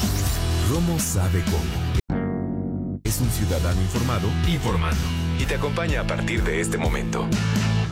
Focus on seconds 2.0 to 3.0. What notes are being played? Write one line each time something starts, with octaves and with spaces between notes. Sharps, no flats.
G1 F#2 A#3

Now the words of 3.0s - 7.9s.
Es un ciudadano informado, informando. Y te acompaña a partir de este momento.